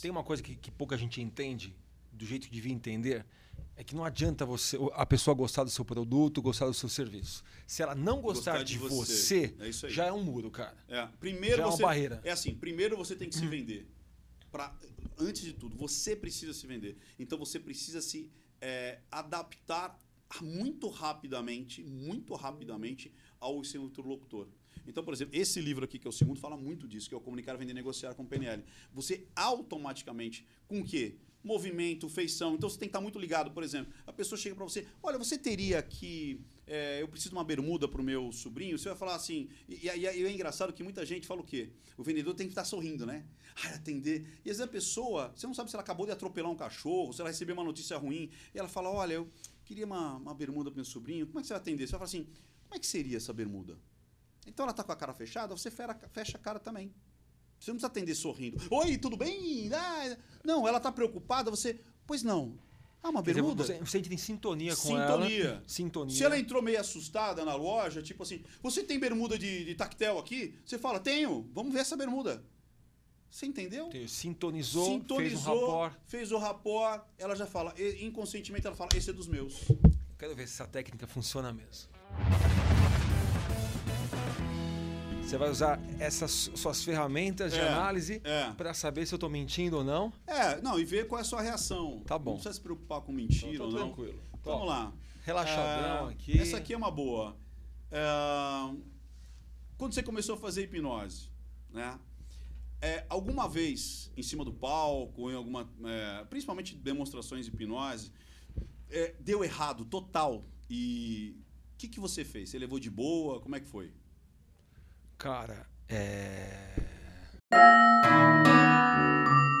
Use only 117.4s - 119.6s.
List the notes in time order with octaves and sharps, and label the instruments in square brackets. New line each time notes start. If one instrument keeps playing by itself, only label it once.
[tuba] A#3 [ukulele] G#4 F5 [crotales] E6 A#6
[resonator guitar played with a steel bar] A#2 E4 [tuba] D#3
[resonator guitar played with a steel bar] B3 C#4 [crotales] D6
[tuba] D2
[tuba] C#3 [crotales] D6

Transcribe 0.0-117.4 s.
Tem uma coisa que, que pouca gente entende, do jeito que devia entender, é que não adianta você a pessoa gostar do seu produto, gostar do seu serviço. Se ela não gostar, Gostar de, de você, você. É já é um muro, cara. É, primeiro Já é uma você, barreira. É assim, primeiro você tem que se vender. Pra, antes de tudo, você precisa se vender. Então você precisa se é, adaptar muito rapidamente, muito rapidamente ao seu interlocutor. Então, por exemplo, esse livro aqui, que é o segundo, fala muito disso, que é o Comunicar, Vender e Negociar com PNL. Você automaticamente, com o quê? Movimento, feição. Então você tem que estar muito ligado. Por exemplo, a pessoa chega para você, olha, você teria que. é, eu preciso de uma bermuda para o meu sobrinho. Você vai falar assim. E, e é engraçado que muita gente fala o quê? O vendedor tem que estar sorrindo, né? Ai, atender. E às vezes a pessoa, você não sabe se ela acabou de atropelar um cachorro, se ela recebeu uma notícia ruim. E ela fala: olha, eu queria uma, uma bermuda para meu sobrinho. Como é que você vai atender? Você vai falar assim: como é que seria essa bermuda? Então ela está com a cara fechada, você fecha a cara também. Você não precisa atender sorrindo. Oi, tudo bem? Ah, não, ela tá preocupada, você. Pois não. Ah, uma Quer dizer, bermuda? você, você entra em sintonia com Sintonia. ela. Sintonia. Se ela entrou meio assustada na loja, tipo assim, você tem bermuda de, de tactel aqui? Você fala, tenho, vamos ver essa bermuda. Você entendeu? Sintonizou, Sintonizou, fez um rapport. fez o rapport, ela já fala, inconscientemente ela fala, esse é dos meus. Quero ver se essa técnica funciona mesmo. Você vai usar essas suas ferramentas de É, análise é. para saber se eu tô mentindo ou não. É, não, e ver qual é a sua reação. Tá bom. Não precisa se preocupar com mentira Então, ou não. tranquilo. Então, Vamos lá. Relaxadão É, aqui. Essa aqui é uma boa. É, Quando você começou a fazer hipnose, né? É, alguma vez, em cima do palco, em alguma. é, principalmente demonstrações de hipnose, deu errado total. E o que, que você fez? Você levou de boa? Como é que foi? Cara, é.